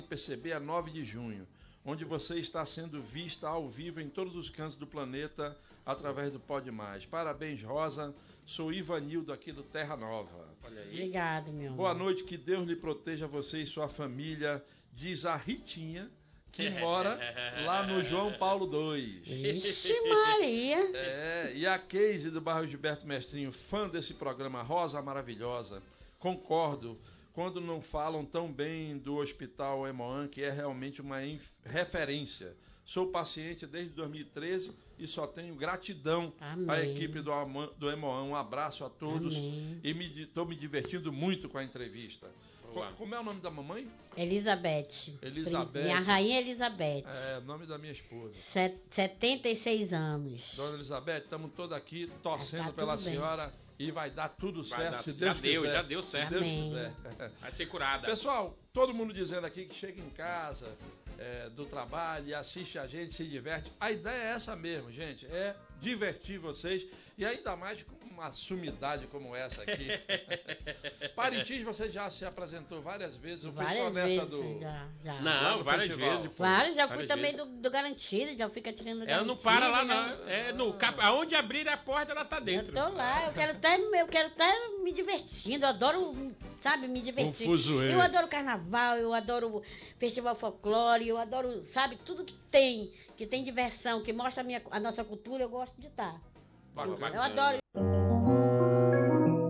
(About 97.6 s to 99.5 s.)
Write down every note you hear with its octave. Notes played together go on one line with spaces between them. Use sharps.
F#2 G3
G3
A#3
B2 C4
C4
F4
C4
C#5
D#4
E3